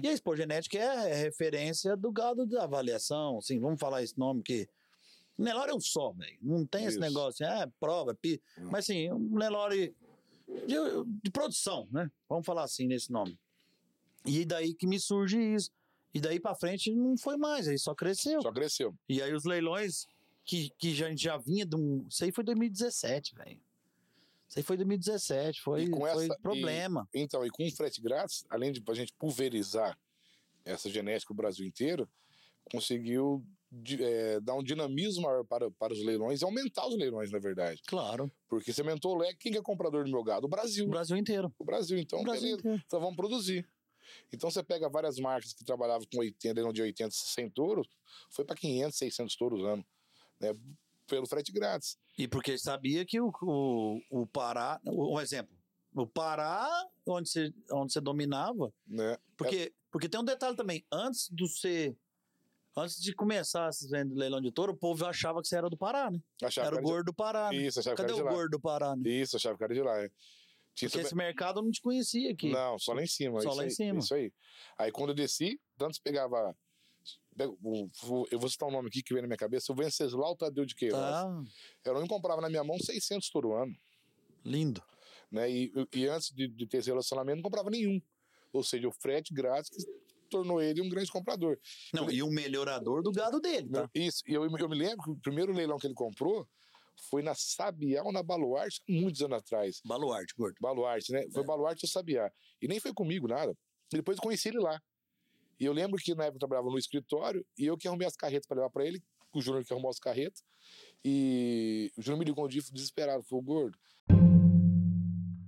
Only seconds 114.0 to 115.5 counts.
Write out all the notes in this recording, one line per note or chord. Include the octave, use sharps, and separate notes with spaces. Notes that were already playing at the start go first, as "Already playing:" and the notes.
G2 E3 F3